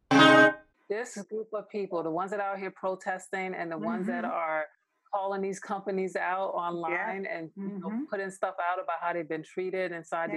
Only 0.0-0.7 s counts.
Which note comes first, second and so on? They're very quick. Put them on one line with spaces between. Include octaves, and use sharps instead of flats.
C3 G#3 D#4